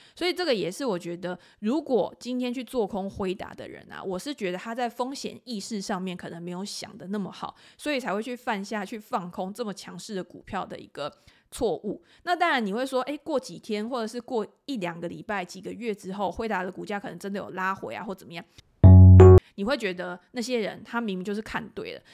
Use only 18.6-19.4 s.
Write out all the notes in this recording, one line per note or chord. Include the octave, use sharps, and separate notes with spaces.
F#2
F#4